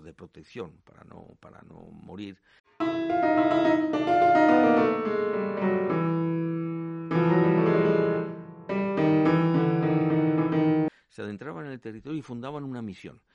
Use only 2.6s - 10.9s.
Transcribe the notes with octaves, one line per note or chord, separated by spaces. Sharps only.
E4
F4
D#4
E4
E4
D#4
D4
F4
F4
D#4
B3
A#3
A3
G#3
G3
G3
F#3
E3
E3
F3
F#3
G3
A3
G#3
G3
G#3
G3
D#3
E3
D3
D#3
D#3
E3
D#3